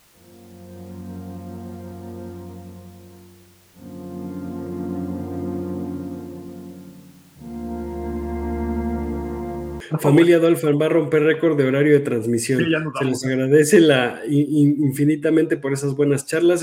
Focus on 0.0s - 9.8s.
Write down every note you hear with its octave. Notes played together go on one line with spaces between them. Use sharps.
F#2 F3 A#3
F#2 D3 F3 A#3
D2 D3 F3 A#3